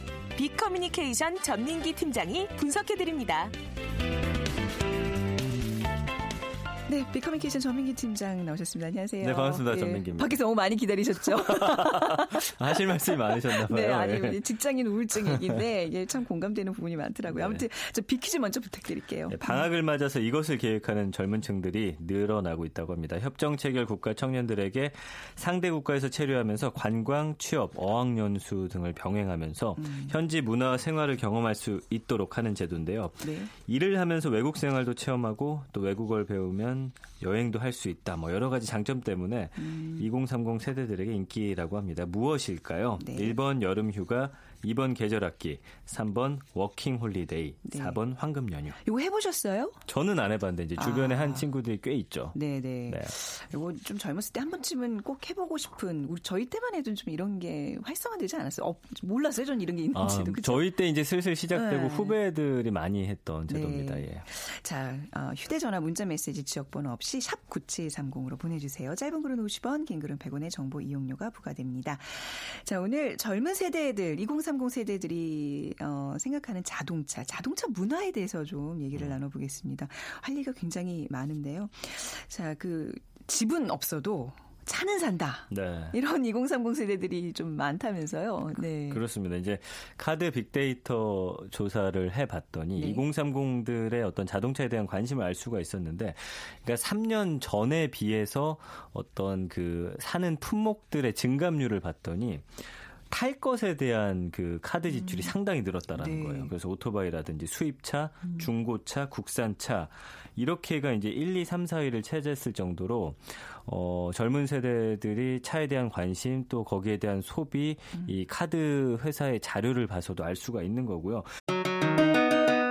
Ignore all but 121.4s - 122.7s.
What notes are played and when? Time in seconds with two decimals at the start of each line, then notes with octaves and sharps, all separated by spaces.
121.48 F#3
121.65 F#3
121.82 D#3
121.98 D#4
122.14 B3
122.31 D#4
122.48 B3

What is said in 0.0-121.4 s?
빅커뮤니케이션 전민기 팀장이 분석해드립니다. 네, 비커뮤니케이션 전민기 팀장 나오셨습니다. 안녕하세요. 네, 반갑습니다. 예, 전민기입니다. 밖에서 너무 많이 기다리셨죠? 하실 말씀이 많으셨나 봐요. 네, 아니 예. 직장인 우울증 얘기인데 이게 참 공감되는 부분이 많더라고요. 네. 아무튼 저 비키즈 먼저 부탁드릴게요. 네, 방학을 맞아서 이것을 계획하는 젊은 층들이 늘어나고 있다고 합니다. 협정 체결 국가 청년들에게 상대 국가에서 체류하면서 관광, 취업, 어학연수 등을 병행하면서 음. 현지 문화와 생활을 경험할 수 있도록 하는 제도인데요. 네. 일을 하면서 외국 생활도 체험하고 또 외국어를 배우면 여행도 할 수 있다. 뭐 여러 가지 장점 때문에 음. 2030 세대들에게 인기라고 합니다. 무엇일까요? 네. 1번 여름 휴가, 2번 계절 학기, 3번 워킹 홀리데이, 네. 4번 황금 연휴. 이거 해보셨어요? 저는 안 해봤는데 이제 주변에 아. 한 친구들이 꽤 있죠. 네네. 네. 이거 좀 젊었을 때 한 번쯤은 꼭 해보고 싶은 우리 저희 때만 해도 좀 이런 게 활성화되지 않았어요. 어, 몰랐어요, 전 이런 게 있는지도. 아, 저희 때 이제 슬슬 시작되고 네. 후배들이 많이 했던 제도입니다. 네. 예. 자, 어, 휴대전화 문자 메시지 지역 번호 없이 샵 9730으로 보내주세요. 짧은 글은 50원, 긴 글은 100원의 정보 이용료가 부과됩니다. 자, 오늘 젊은 세대들 2030 2030 세대들이 어, 생각하는 자동차, 자동차 문화에 대해서 좀 얘기를 음. 나눠보겠습니다. 할 얘기가 굉장히 많은데요. 자, 그 집은 없어도 차는 산다. 네. 이런 2030 세대들이 좀 많다면서요. 네. 그렇습니다. 이제 카드 빅데이터 조사를 해 봤더니 네. 2030들의 어떤 자동차에 대한 관심을 알 수가 있었는데, 그러니까 3년 전에 비해서 어떤 그 사는 품목들의 증감률을 봤더니 탈 것에 대한 그 카드 지출이 음. 상당히 늘었다라는 네. 거예요. 그래서 오토바이라든지 수입차, 음. 중고차, 국산차 이렇게가 이제 1, 2, 3, 4위를 차지했을 정도로 어 젊은 세대들이 차에 대한 관심 또 거기에 대한 소비 음. 이 카드 회사의 자료를 봐서도 알 수가 있는 거고요.